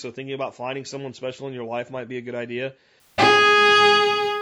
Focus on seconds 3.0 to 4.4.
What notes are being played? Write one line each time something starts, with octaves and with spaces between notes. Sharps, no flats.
G#4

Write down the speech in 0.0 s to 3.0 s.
So thinking about finding someone special in your life might be a good idea.